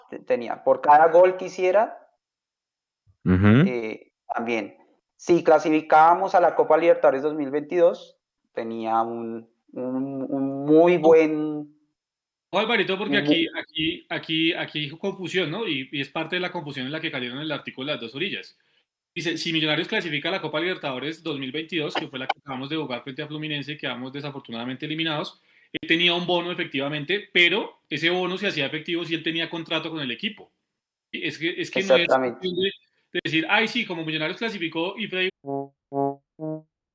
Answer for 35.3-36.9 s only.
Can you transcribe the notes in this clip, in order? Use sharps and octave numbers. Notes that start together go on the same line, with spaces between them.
C#3
C#3
D#3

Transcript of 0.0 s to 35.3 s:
Tenía. Por cada gol que hiciera. Uh -huh. eh, también. Si clasificábamos a la Copa Libertadores 2022, tenía un, un, un muy buen... Oh, Alvarito, porque aquí, aquí, aquí, aquí hay confusión, ¿no? Y, y, es parte de la confusión en la que cayeron en el artículo las dos orillas. Dice, si Millonarios clasifica a la Copa Libertadores 2022, que fue la que acabamos de jugar frente a Fluminense, quedamos desafortunadamente eliminados, él tenía un bono efectivamente, pero ese bono se hacía efectivo si él tenía contrato con el equipo. Es que, es que no es de decir, ay, sí, como Millonarios clasificó y Freddy